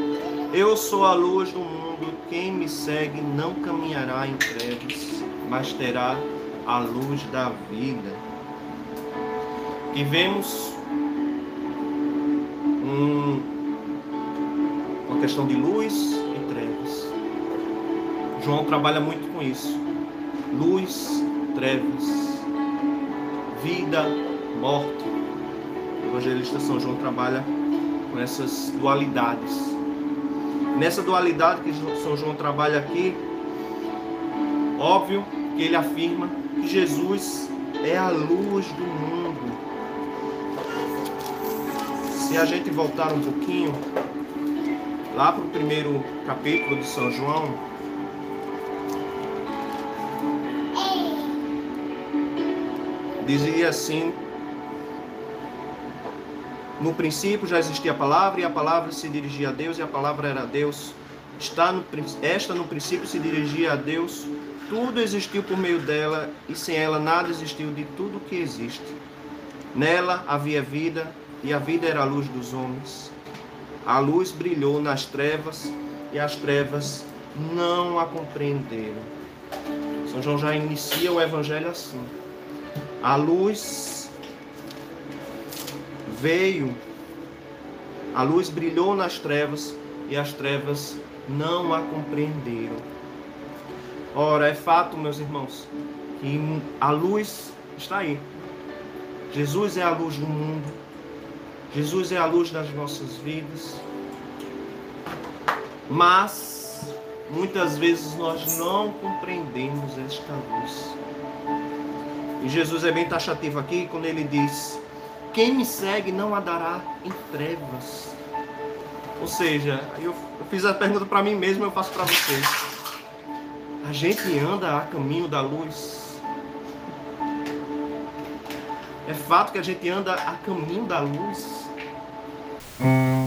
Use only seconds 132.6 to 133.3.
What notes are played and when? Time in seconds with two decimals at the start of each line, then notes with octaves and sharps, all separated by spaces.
132.81 C3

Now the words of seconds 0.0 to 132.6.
Eu sou a luz do mundo, quem me segue não caminhará em trevas, mas terá a luz da vida. E vemos um, uma questão de luz e trevas. João trabalha muito com isso. Luz, trevas, vida, morte. O evangelista São João trabalha com essas dualidades. Nessa dualidade que São João trabalha aqui, óbvio que ele afirma que Jesus é a luz do mundo. Se a gente voltar um pouquinho lá para o primeiro capítulo de São João, dizia assim: No princípio já existia a palavra, e a palavra se dirigia a Deus, e a palavra era Deus. Está no, esta no princípio se dirigia a Deus tudo existiu por meio dela, e sem ela nada existiu de tudo que existe. Nela havia vida, e a vida era a luz dos homens. A luz brilhou nas trevas, e as trevas não a compreenderam. São João já inicia o evangelho assim. A luz veio, a luz brilhou nas trevas, e as trevas não a compreenderam. Ora, é fato, meus irmãos, que a luz está aí. Jesus é a luz do mundo. Jesus é a luz das nossas vidas. Mas muitas vezes nós não compreendemos esta luz. E Jesus é bem taxativo aqui quando ele diz: Quem me segue não andará em trevas. Ou seja, eu, fiz a pergunta para mim mesmo, eu faço para vocês. A gente anda a caminho da luz. É fato que a gente anda a caminho da luz.